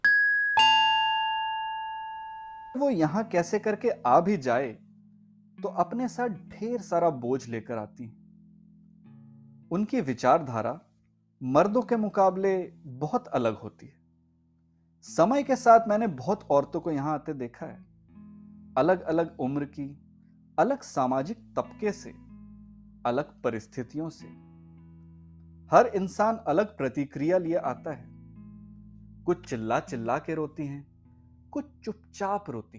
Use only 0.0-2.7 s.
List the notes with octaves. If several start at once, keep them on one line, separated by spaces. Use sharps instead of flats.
G#6
A5 F7